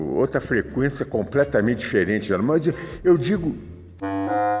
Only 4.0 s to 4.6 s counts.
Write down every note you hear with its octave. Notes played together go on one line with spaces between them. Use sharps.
G2
G#2